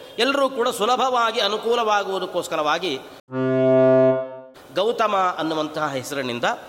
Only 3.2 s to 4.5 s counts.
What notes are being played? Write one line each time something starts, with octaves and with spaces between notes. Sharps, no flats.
C3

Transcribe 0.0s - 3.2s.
ಎಲ್ಲರೂ ಕೂಡ ಸುಲಭವಾಗಿ ಅನುಕೂಲವಾಗುವುದಕ್ಕೋಸ್ಕರವಾಗಿ